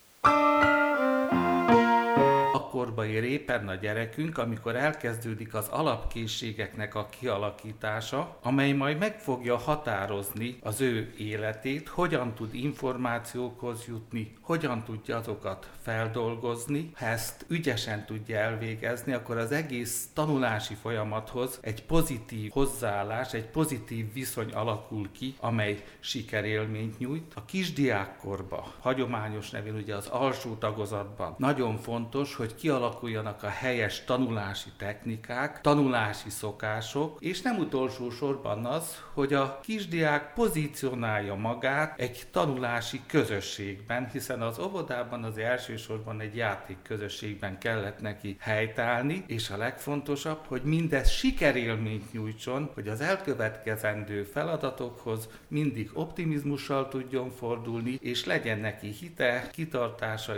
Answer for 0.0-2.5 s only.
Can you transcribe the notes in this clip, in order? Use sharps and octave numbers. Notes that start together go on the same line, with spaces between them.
D4 D#5 D6 E6
F6 B6
C4 D5
F2 F4 F5
A#3 A#4
C#3 C#4 G#4 A#5